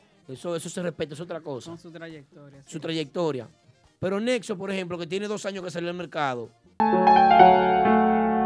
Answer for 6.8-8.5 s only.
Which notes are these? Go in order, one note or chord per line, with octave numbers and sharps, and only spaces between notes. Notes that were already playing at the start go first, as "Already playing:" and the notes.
Already playing: A3 G#5 A5
F#3
G#5
G5
F5
F#3 F#5
A3